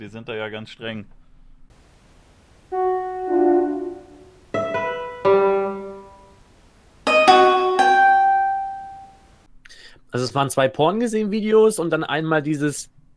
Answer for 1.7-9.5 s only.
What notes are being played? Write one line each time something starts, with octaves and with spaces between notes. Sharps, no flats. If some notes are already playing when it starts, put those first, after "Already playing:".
F#4
D4 E4 F4
E5
B4
G3
D#5
F#4
G5